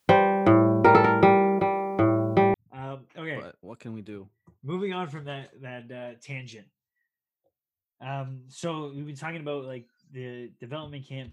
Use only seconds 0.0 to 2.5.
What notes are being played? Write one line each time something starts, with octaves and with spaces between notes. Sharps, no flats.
G3 C5
A2
G3 A#4
A4
A#4
G3
G3
A2
G3